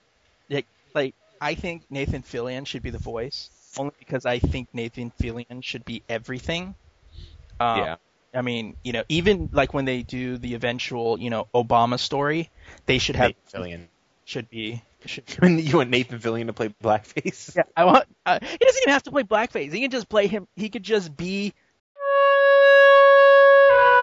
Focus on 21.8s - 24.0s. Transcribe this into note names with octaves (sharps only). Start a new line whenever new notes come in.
C#5
B4